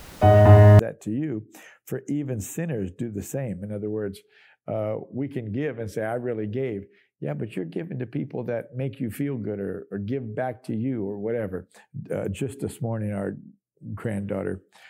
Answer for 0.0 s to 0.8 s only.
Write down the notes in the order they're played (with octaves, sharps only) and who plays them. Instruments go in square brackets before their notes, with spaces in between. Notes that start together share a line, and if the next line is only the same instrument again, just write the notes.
[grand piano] G#2 D#5 F#5
G#2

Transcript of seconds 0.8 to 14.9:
that to you? For even sinners do the same. In other words, uh, we can give and say, I really gave. Yeah, but you're giving to people that make you feel good or, or give back to you or whatever. Uh, just this morning, our granddaughter,